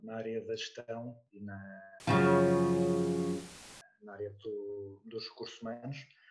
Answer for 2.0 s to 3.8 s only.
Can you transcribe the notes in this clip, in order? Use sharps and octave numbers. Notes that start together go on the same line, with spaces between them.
F#2 C#3 F3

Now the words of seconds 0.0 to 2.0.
na área da gestão e na,